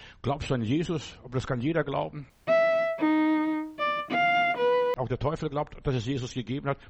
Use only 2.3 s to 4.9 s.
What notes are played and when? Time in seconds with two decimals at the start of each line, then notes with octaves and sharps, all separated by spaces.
2.48 E5
2.98 D#4
3.79 D5
4.11 F5
4.57 B4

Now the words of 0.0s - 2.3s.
glaubst du an Jesus, aber das kann jeder glauben.